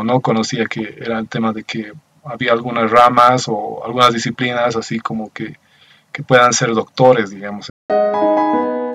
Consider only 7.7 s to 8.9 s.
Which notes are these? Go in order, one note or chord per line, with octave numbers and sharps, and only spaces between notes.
G#3 D#5 F#5
G#5 B5
D#4
G#5 B5
B3